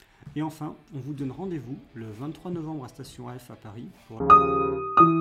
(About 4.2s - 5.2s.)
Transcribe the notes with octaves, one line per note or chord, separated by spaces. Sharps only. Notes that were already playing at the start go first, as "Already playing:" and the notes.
Already playing: D#2 C#3 F3
D#6
E3 D#6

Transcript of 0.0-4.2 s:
Et enfin, on vous donne rendez-vous le 23 novembre à Station F à Paris pour